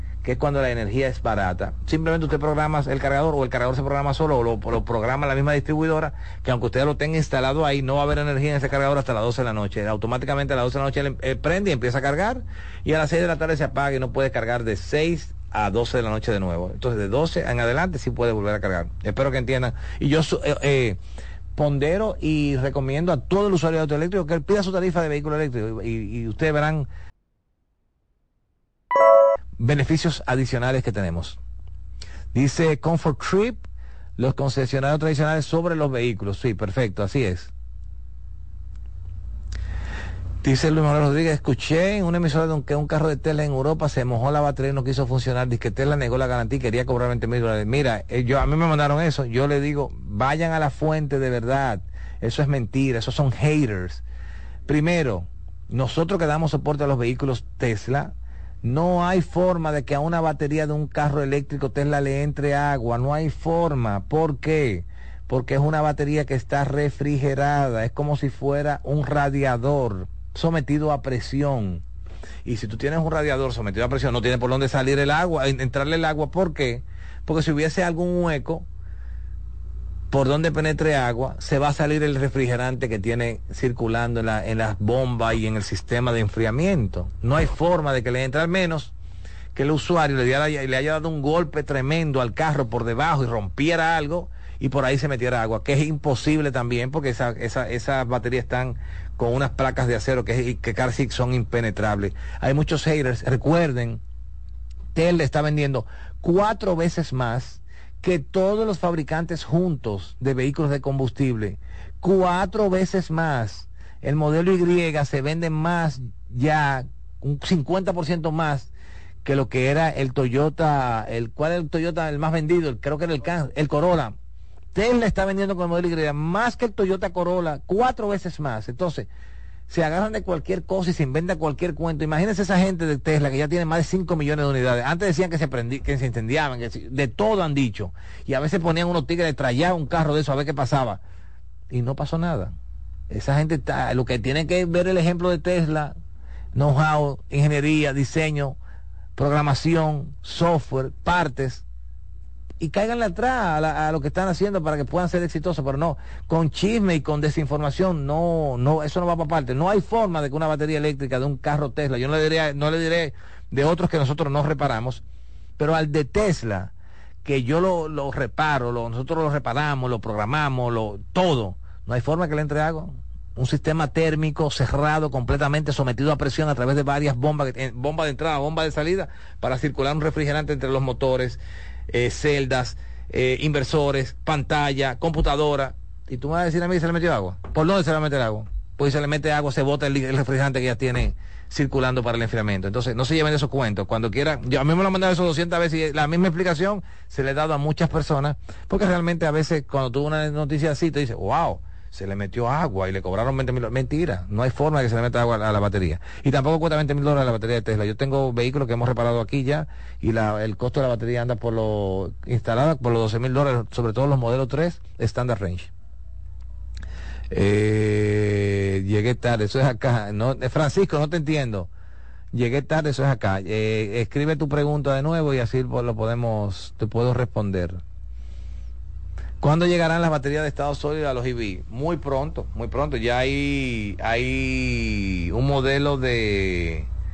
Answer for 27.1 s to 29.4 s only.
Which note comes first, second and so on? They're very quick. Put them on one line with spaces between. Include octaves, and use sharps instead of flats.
B5 C#5 E5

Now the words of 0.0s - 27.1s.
que es cuando la energía es barata. Simplemente usted programa el cargador o el cargador se programa solo o lo, programa la misma distribuidora, que aunque usted lo tenga instalado ahí, no va a haber energía en ese cargador hasta las 12 de la noche. Automáticamente a las 12 de la noche eh, prende y empieza a cargar y a las 6 de la tarde se apaga y no puede cargar de 6 a 12 de la noche de nuevo. Entonces, de 12 en adelante sí puede volver a cargar. Espero que entiendan. Y yo eh, eh, pondero y recomiendo a todo el usuario de autoeléctrico que pida su tarifa de vehículo eléctrico y, ustedes verán